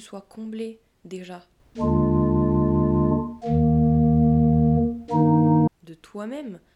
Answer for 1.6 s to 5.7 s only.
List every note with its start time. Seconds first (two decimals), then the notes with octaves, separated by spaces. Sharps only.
1.78 D#2 D3 G#3 D4 F4
3.43 D#2 D#3 A#3
5.10 G2 D#3 A#3 D#4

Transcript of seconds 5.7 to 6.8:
de toi-même